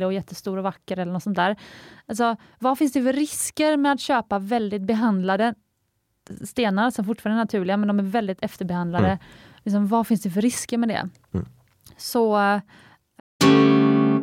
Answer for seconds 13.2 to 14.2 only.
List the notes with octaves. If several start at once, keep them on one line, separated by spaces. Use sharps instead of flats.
D3 G3 A3 B3 C#4